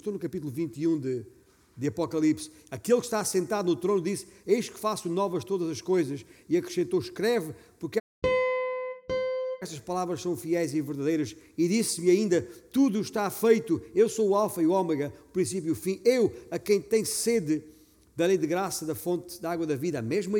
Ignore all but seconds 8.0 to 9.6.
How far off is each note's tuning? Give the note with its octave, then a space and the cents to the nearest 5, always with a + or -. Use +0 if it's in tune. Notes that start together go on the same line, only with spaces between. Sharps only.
C5 -45
C5 -25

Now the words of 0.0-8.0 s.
estou no capítulo 21 de, de Apocalipse. Aquele que está sentado no trono disse: Eis que faço novas todas as coisas. E acrescentou: Escreve, porque